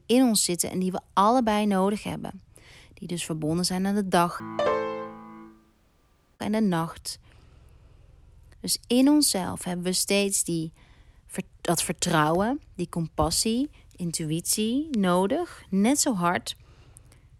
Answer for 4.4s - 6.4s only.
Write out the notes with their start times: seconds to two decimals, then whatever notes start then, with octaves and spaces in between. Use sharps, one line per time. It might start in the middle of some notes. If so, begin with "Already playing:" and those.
Already playing: A2 E3
4.59 D5
4.66 A4 C5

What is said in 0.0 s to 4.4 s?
in ons zitten en die we allebei nodig hebben. Die dus verbonden zijn aan de dag